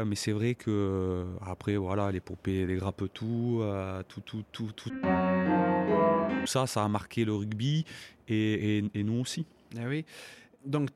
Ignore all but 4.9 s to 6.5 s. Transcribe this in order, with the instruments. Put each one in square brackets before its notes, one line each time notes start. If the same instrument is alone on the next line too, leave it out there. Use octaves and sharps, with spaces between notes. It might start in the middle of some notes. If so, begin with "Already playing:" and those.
Already playing: [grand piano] C4
[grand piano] F#2 [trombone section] F#3
[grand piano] D#3 [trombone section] F3
[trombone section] E3 [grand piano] G#3
[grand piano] C4